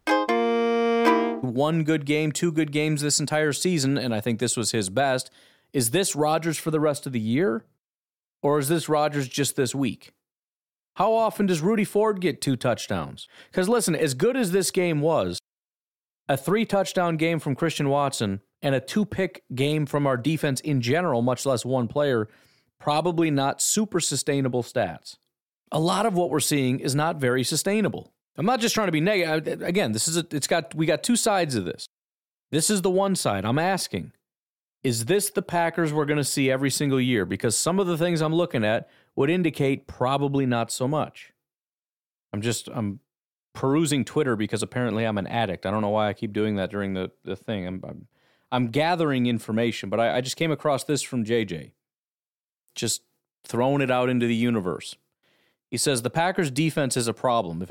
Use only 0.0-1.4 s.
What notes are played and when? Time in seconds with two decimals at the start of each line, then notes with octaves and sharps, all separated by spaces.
0.07 D#4 G#4 C5
0.29 A#3 F4
1.05 D#4 E4 G4